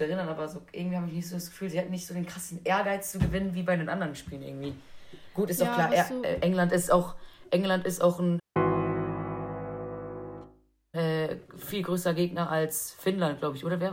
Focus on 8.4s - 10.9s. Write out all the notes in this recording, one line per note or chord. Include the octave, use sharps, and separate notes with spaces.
G#1 E3 F#4 B4 C6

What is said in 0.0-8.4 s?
erinnern, aber so, irgendwie habe ich nicht so das Gefühl, sie hatten nicht so den krassen Ehrgeiz zu gewinnen wie bei den anderen Spielen irgendwie. Gut, ist Ja, doch klar, so- äh, England ist auch, England ist auch ein